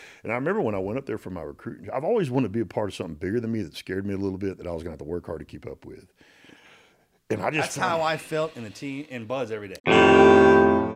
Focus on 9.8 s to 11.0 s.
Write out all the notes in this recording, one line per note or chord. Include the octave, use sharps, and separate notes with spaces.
F2 A2 D#3 B3 G4